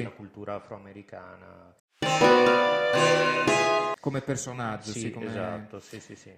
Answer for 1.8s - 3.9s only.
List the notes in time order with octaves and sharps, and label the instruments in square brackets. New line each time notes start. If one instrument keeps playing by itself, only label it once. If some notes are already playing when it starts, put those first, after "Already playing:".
[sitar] D#3 C4 [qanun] D5
[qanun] B3 F#4 [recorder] D5
[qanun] F5
[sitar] B2 D#3 F4
[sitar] F4 [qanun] G#4 [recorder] E5